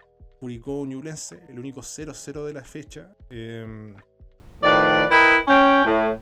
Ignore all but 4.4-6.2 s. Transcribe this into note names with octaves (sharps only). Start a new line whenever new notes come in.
A2 D#3 F3 B4 D5
E4 A#4 B4 D#5 G5 B5
C#4 G5
A2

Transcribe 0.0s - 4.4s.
Curicó Ñublense. El único 0-0 de la fecha. Eh,